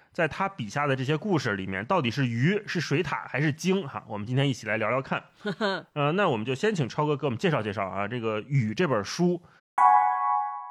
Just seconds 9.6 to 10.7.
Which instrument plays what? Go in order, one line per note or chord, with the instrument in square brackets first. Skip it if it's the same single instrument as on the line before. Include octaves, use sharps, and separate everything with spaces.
[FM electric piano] F#5 G#5 B5 C#6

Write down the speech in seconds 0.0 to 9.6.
在他笔下的这些故事里面，到底是鱼、是水獭还是鲸？哈，我们今天一起来聊聊看。呃，那我们就先请超哥给我们介绍介绍啊，这个《雨》这本书，